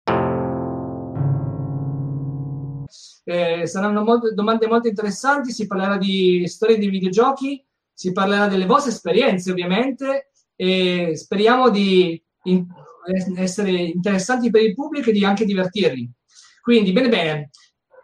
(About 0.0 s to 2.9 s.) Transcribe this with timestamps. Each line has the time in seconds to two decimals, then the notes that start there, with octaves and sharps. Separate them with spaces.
0.08 F2 A2 C3 C4
1.15 G#1 C#3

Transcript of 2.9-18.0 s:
Eh, saranno molto, domande molto interessanti, si parlerà di storie di videogiochi, si parlerà delle vostre esperienze ovviamente e speriamo di in, essere interessanti per il pubblico e di anche divertirvi. Quindi, bene, bene.